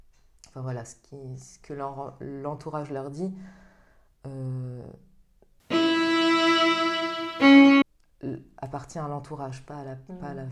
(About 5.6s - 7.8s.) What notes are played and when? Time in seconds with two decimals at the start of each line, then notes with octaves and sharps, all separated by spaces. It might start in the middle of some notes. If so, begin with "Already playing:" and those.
5.70 E4
7.40 C#4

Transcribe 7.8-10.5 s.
appartient à l'entourage, pas, à la, pas à la mm.